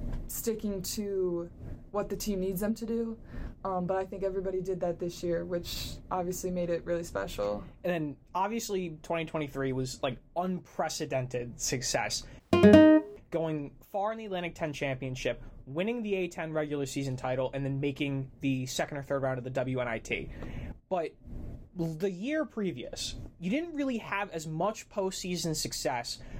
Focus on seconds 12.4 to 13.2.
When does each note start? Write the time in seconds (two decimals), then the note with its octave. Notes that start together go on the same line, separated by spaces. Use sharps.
12.53 F4
12.63 G#3
12.73 D#4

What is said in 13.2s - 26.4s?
Going far in the atlantic 10 championship winning the a10 regular season title and then making the second or third round of the wnit but the year previous, you didn't really have as much postseason success,